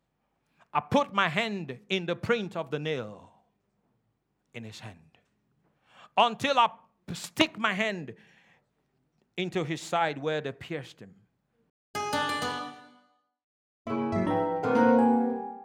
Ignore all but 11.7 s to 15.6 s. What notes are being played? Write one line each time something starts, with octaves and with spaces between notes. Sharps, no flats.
G#4
D4
D5
B3
C#3 A#3 E4 G#4
G#2 F#3 E5
F3 D4 B4 G5 A#5
A#2 D#3 A3 C4 B4 F#5
D#3 A#3 C5 A#5 F#6
G3 G#5